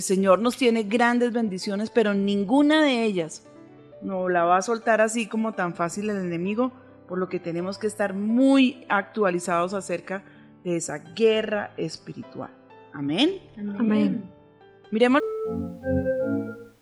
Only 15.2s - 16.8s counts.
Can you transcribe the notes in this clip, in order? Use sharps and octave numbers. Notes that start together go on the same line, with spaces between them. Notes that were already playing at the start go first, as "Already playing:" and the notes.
Already playing: A4
F#2 F3 A#3 C#4
F2 C#3 F#3 C4 C5
A2 A3 C#4 A#4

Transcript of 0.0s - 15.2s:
Señor nos tiene grandes bendiciones, pero ninguna de ellas no la va a soltar así como tan fácil el enemigo, por lo que tenemos que estar muy actualizados acerca de esa guerra espiritual. Amén. Amén. Miremos